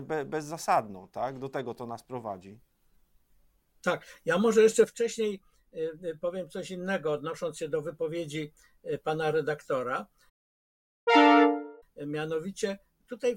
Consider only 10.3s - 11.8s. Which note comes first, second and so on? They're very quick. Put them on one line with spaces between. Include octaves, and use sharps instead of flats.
A#4 F5 A4 D4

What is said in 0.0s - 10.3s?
be, bezzasadną. Tak? Do tego to nas prowadzi. Tak, ja może jeszcze wcześniej e, powiem coś innego, odnosząc się do wypowiedzi pana redaktora.